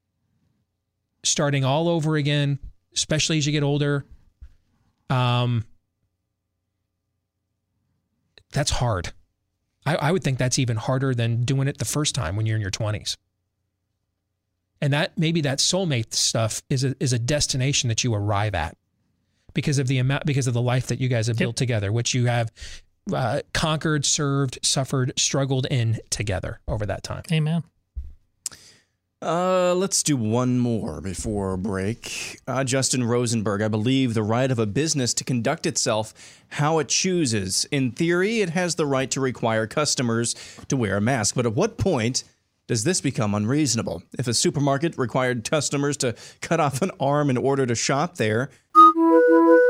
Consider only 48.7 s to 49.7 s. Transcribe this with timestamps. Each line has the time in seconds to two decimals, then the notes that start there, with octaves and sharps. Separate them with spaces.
48.75 E4 D#6
48.93 E4
49.10 B4
49.27 E4
49.45 B4